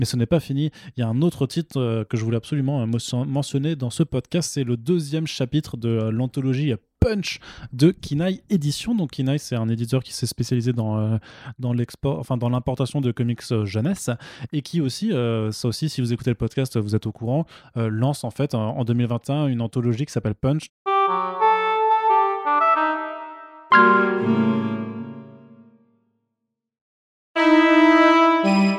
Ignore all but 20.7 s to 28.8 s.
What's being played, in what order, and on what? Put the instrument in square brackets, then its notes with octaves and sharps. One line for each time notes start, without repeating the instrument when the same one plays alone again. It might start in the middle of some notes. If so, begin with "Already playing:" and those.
[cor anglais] G4
F#3
A4
A4
G4
D4
E5
D#4
[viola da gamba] G3 A#3 F#4 [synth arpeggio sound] C6 F6 G#6
[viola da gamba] A2 C#3 A#3
[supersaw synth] D#4 [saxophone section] E4
[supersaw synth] G3 D#7